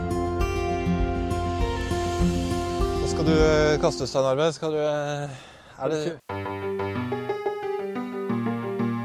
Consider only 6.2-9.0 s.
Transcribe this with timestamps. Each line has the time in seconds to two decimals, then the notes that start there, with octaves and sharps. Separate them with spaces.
6.29 G2
6.45 G2
6.62 G3
6.79 G2
6.95 B2
7.12 G#4
7.29 G#4
7.46 G#4
7.63 G4
7.79 G3
7.95 B3
8.12 G3
8.29 A#2
8.46 A#3
8.62 G3
8.79 A#2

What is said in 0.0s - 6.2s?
Nå skal du eh, kaste, Stein Arve. Skal du eh, Er det